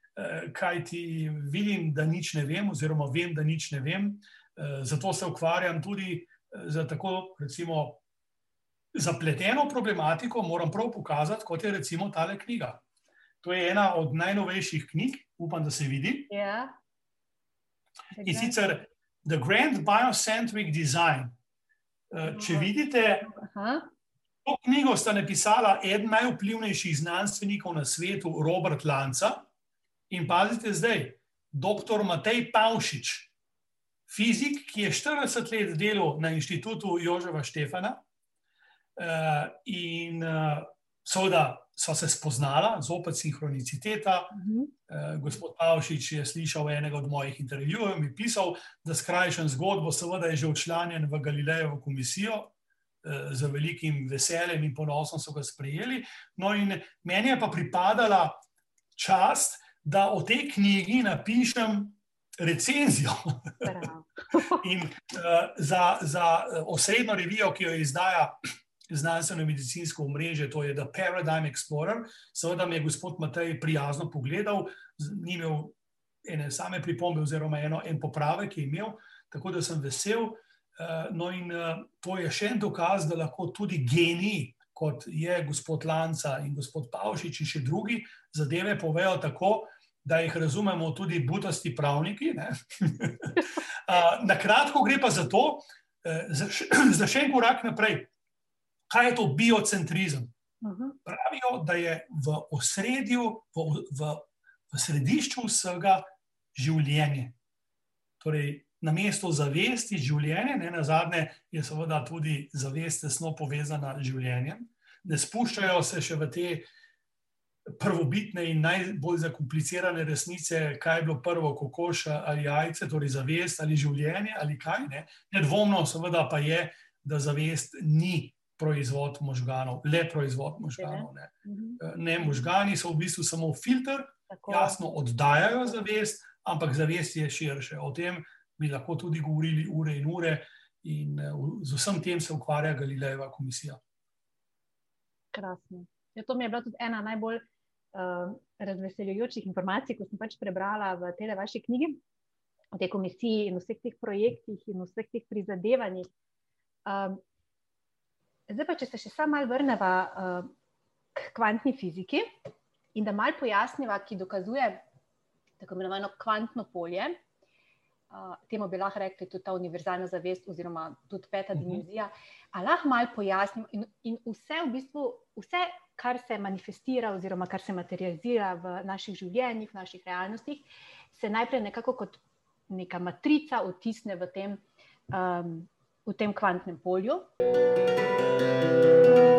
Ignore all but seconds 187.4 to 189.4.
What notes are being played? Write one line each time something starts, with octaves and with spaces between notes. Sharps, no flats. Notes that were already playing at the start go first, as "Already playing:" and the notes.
Already playing: B2 F#3 A#4
D4
F#3
A#4
G3 A4 B4
C3
C3
E3
E3
B3
A#4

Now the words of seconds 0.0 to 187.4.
kaj ti vidim, da nič ne vem, oziroma vem, da nič ne vem. Zato se ukvarjam tudi za tako, recimo, zapleteno problematiko, moram prav pokazati, kot je recimo tale knjiga. To je ena od najnovejših knjig, upam, da se vidi. Ja. In sicer The Grand Biocentric Design. Uh, če vidite, to knjigo sta napisala eden najvplivnejših znanstvenikov na svetu, Robert Lanca, in pazite zdaj, dr. Matej Pavšič, fizik, ki je 40 let delal na inštitutu Joževa Štefana uh, in uh, seveda so se spoznala, zopet sinhroniciteta. Uh -huh. uh, gospod Pavšič je slišal enega od mojih intervjujev in mi pisal, da skrajšam zgodbo, seveda je že učlanjen v Galilejevo komisijo. Eh, z velikim veseljem in ponosom so ga sprejeli. No, in meni je pa pripadala čast, da o tej knjigi napišem recenzijo. In uh, za, za osrednjo revijo, ki jo izdaja znanstveno-medicinsko mreže, to je The Paradigm Explorer, seveda mi je gospod Matej prijazno pogledal, ni imel ene same pripombe, oziroma eno, en popravek, ki je imel, tako da sem vesel. Uh, no, in uh, to je še en dokaz, da lahko tudi geniji, kot je gospod Lanca in gospod Pavšič, in še drugi, zadeve povejo tako, da jih razumemo tudi budasti pravniki. Na kratko gre pa za to, eh, za še en korak naprej. Kaj je to biocentrizem? Mhm. Pravijo, da je v osredju, v, v, v središču vsega življenje. Torej, na mesto zavesti življenje, ne na zadnje, je seveda tudi zavest tesno povezana z življenjem. Ne spuščajo se še v te uh, prvobitne in najbolj zakomplicirane resnice, kaj je bilo prvo, kokoš ali jajce, torej zavest ali življenje ali kaj. Ne? Nedvomno, seveda, pa je, da zavest ni proizvod možganov, le proizvod možganov. Ne, mhm. ne možgani so v bistvu samo filter, Tako. jasno oddajajo zavest, ampak zavest je širše. O tem bi lahko tudi govorili ure in ure, in z vsem tem se ukvarja Galilejeva komisija. Krasno. Ja, to mi je bila tudi ena najbolj uh, razveseljujočih informacij, ko sem pač prebrala v tej vaši knjigi, o tej komisiji in vseh teh projektih in vseh teh prizadevanjih. Um, zdaj pa, če se še samo malo vrnemo uh, k kvantni fiziki in da malo pojasniva, ki dokazuje tako imenovano kvantno polje. Uh, temu bi lahko rekli tudi ta univerzalna zavest, oziroma tudi peta uh mhm. -huh. dimenzija. Ali lahko malo pojasnimo, in, in vse, v bistvu, vse, kar se manifestira, oziroma kar se materializira v naših življenjih, v naših realnostih, se najprej nekako kot neka matrica vtisne v tem, um, v tem kvantnem polju.